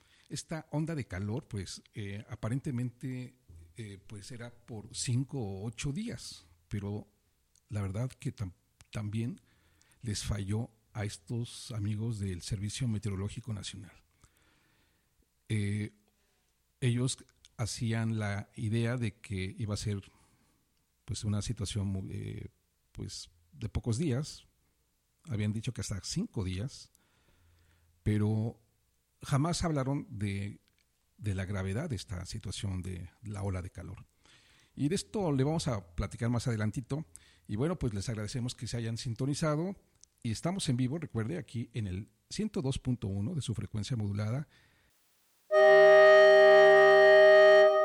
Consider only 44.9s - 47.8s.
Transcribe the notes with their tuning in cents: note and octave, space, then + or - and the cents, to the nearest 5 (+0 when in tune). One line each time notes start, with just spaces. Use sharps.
G4 +0 D#5 +0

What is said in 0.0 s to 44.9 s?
esta onda de calor, pues eh, aparentemente pues era por cinco o ocho días, pero la verdad que también les falló a estos amigos del Servicio Meteorológico Nacional. ellos hacían la idea de que iba a ser pues una situación eh, pues de pocos días. Habían dicho que hasta cinco días pero jamás hablaron de, de la gravedad de esta situación de la ola de calor. Y de esto le vamos a platicar más adelantito. Y bueno pues les agradecemos que se hayan sintonizado. Y estamos en vivo recuerde aquí en el 102.1 de su frecuencia modulada